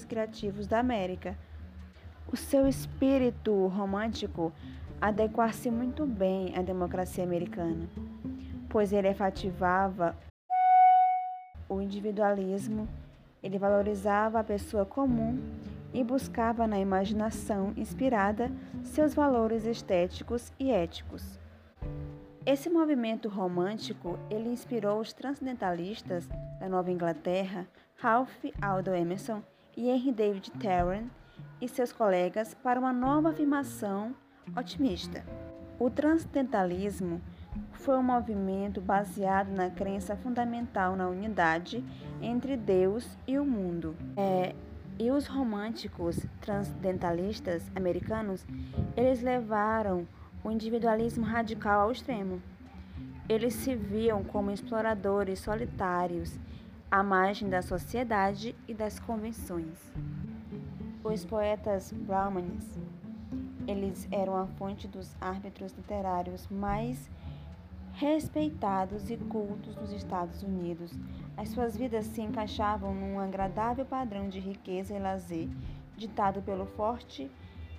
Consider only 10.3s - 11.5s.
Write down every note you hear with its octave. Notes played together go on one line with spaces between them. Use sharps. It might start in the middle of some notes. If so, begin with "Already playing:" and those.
F#5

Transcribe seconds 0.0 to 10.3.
criativos da América. O seu espírito romântico adequar-se muito bem à democracia americana, pois ele efetivava